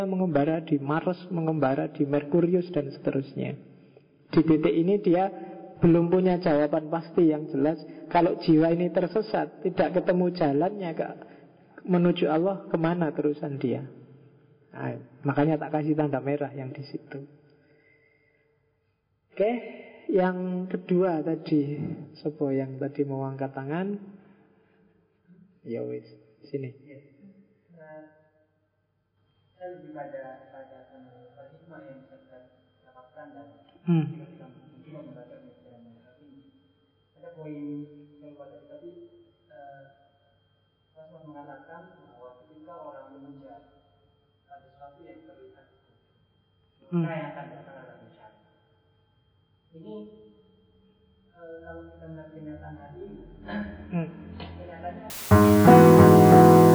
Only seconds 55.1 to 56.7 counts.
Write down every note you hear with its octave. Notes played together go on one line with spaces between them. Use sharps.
G#2
E3 B3 F#4
G#2
E3 B3 F#4